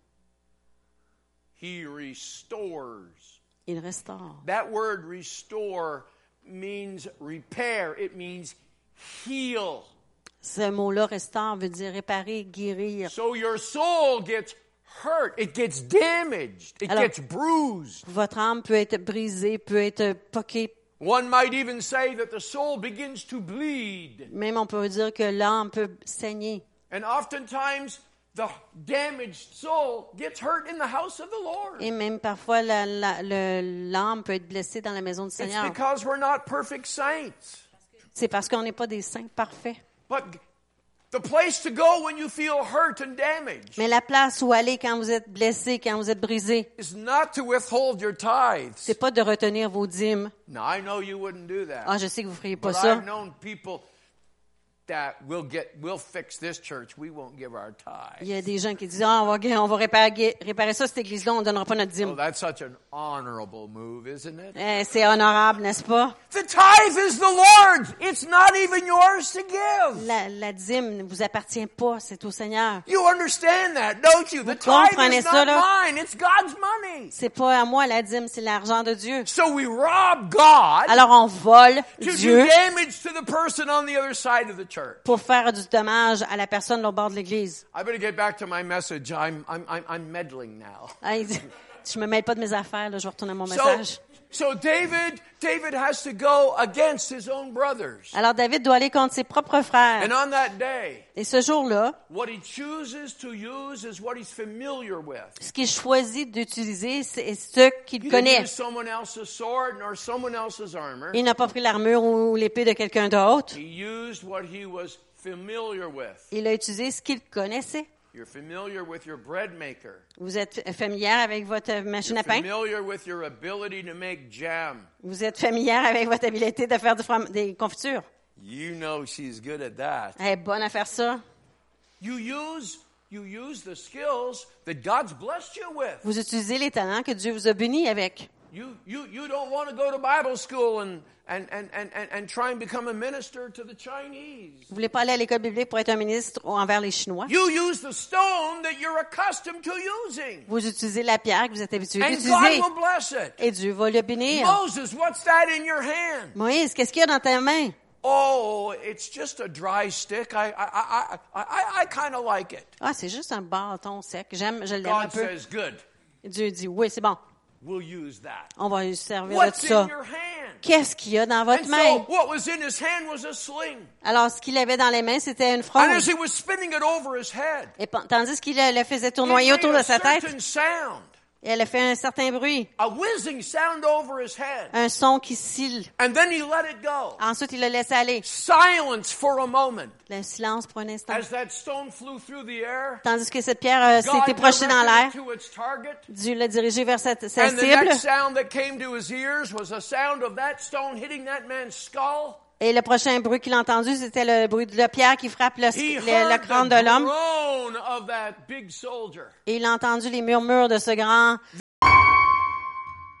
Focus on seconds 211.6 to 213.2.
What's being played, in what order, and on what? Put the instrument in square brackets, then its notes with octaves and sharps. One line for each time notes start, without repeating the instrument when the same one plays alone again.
[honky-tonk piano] C6 C#6 C#7